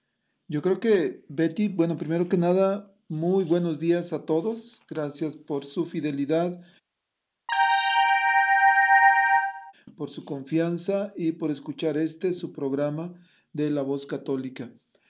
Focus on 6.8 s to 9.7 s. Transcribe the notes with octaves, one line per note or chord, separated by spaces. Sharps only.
G5 A#5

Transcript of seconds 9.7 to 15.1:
por su confianza y por escuchar este, su programa de La Voz Católica.